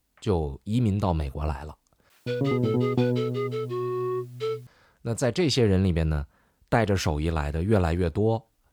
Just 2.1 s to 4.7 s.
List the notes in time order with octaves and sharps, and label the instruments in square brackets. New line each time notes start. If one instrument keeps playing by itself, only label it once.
[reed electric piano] B2 [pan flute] B4
[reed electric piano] C#3 [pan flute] G#4
[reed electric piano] B2
[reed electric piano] A2 [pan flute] A4
[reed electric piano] B2
[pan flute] G#4
[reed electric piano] B2 [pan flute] B4
[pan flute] A4
G#4
A4
F#4
A4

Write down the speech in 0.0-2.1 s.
就移民到美国来了。